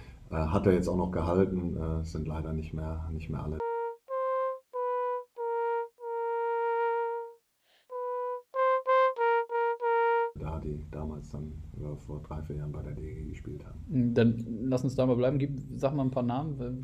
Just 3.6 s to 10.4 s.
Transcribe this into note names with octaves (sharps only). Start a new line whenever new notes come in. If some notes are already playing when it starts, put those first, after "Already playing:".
Already playing: A#4
C5
B4
A#4
A#4
B4
C5
C5
A#4
A#4
A#4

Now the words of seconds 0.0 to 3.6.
äh, hat er jetzt auch noch gehalten, äh, sind leider nicht mehr, nicht mehr alle